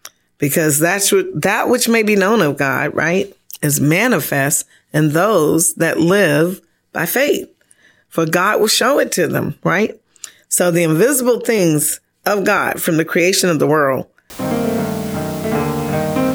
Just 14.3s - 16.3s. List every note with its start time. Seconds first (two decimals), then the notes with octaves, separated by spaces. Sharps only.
14.39 G2 D#3 C4
14.51 A#3
14.64 A3
14.76 G2 D#3
15.14 F#2 D#3
15.44 A3
15.51 D#2 D3 A#3
15.88 G2 D#3
16.16 C4